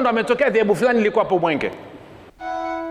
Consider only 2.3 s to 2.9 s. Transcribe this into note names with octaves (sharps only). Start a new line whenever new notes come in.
E4 F#5